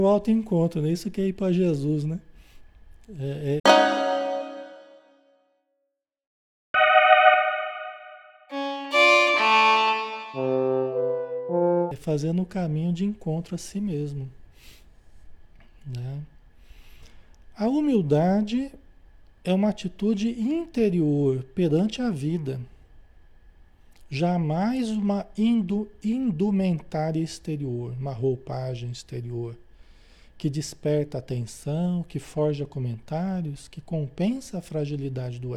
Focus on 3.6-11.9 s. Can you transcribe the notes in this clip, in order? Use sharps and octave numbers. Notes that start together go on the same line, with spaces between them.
C#4 D#4 F#5
D#5 F#5
C#4
F4 D5
A3
C3
B4
F3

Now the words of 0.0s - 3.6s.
o alto encontro. Né? Isso que é ir para Jesus, né? É,